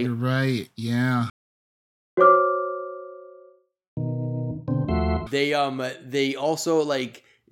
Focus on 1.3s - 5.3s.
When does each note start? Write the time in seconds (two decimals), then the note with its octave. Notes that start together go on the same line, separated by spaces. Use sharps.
2.17 F#4 C5 C#5 D6 F6
3.97 B2 D#3
4.68 B2 D3 C4
4.88 D#2 F3 A3 F#4 E5 C6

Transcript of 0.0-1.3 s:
You're right. Yeah.